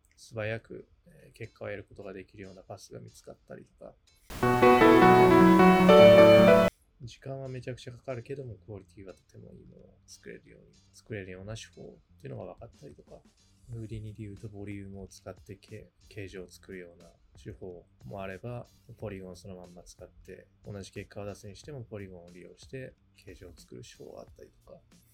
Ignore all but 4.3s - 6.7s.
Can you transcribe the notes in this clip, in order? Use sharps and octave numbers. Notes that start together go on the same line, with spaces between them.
B2 F#4
B2 F#4 B4
B2 E4 A4
F#3 F#4
F#3
E4
F#3
F#3 F#4
F#3
A4 D5
A2
A2 A4 D5
F#3
B4 E5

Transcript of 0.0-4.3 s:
素早く結果を得ることができるようなパスが見つかったりとか、